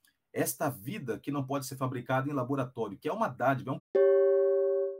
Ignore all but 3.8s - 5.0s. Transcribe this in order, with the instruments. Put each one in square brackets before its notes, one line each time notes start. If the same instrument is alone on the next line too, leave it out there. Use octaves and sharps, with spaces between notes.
[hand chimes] G4 C#5